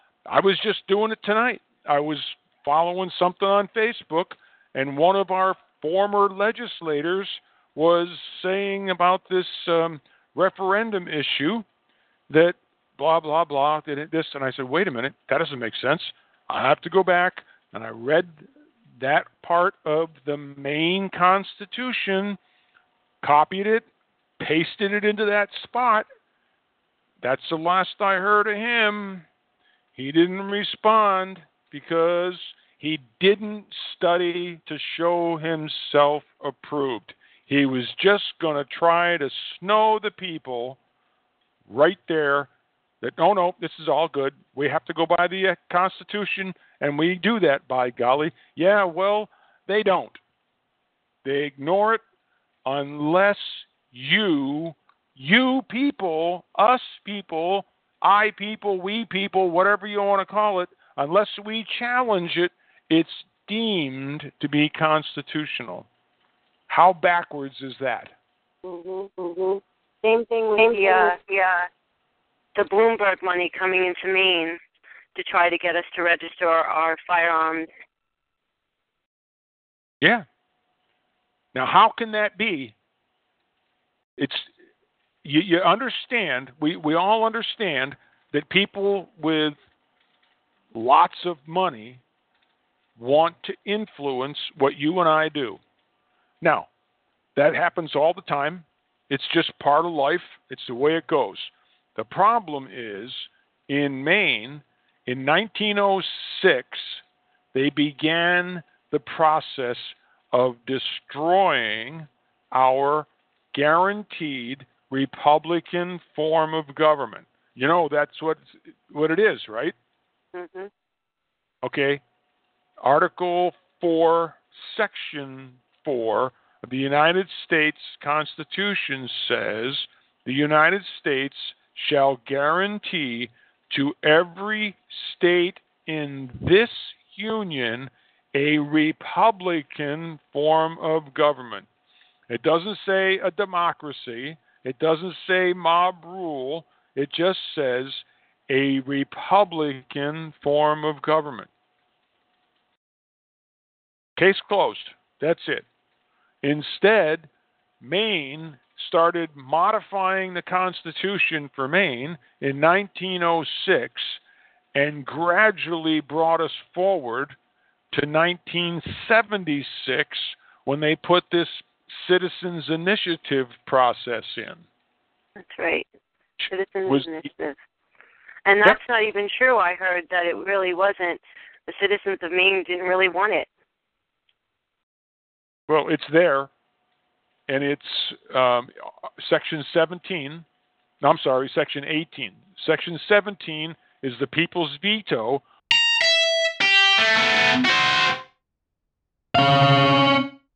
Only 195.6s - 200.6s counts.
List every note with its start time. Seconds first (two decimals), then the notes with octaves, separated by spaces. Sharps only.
195.72 A#5
196.01 E5
196.61 G4
196.98 A3
197.16 A3 B3
197.65 F#4 C5
199.35 C#4 F5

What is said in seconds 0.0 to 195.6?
I was just doing it tonight. I was following something on Facebook, and one of our former legislators was saying about this um, referendum issue that blah blah blah did this and I said wait a minute that doesn't make sense. I have to go back and I read that part of the Maine Constitution copied it pasted it into that spot. That's the last I heard of him. He didn't respond because he didn't study to show himself approved he was just going to try to snow the people right there that no, no, this is all good. We have to go by the uh, Constitution, and we do that, by golly. Yeah, well, they don't. They ignore it unless you, you people, us people, I people, we people, whatever you want to call it, unless we challenge it, it's deemed to be constitutional. How backwards is that? Mhm. Mhm. Same thing with the uh, the, uh, the Bloomberg money coming into Maine to try to get us to register our firearms. Yeah. Now, how can that be? It's you, you understand. We we all understand that people with lots of money want to influence what you and I do. Now, that happens all the time. It's just part of life. It's the way it goes. The problem is in Maine, in 1906, they began the process of destroying our guaranteed Republican form of government. You know that's what what it is, right? Mhm. Okay. Article 4, Section 4 of the United States Constitution says the United States shall guarantee to every state in this union a Republican form of government. It doesn't say a democracy, it doesn't say mob rule, it just says a Republican form of government. Case closed. That's it. Instead, Maine started modifying the Constitution for Maine in 1906 and gradually brought us forward to 1976 when they put this citizens initiative process in. That's right. Citizens Was- initiative. And that's not even true. I heard that it really wasn't. The citizens of Maine didn't really want it. Well, it's there, and it's um, section 17. No, I'm sorry, section 18. Section 17 is the people's veto,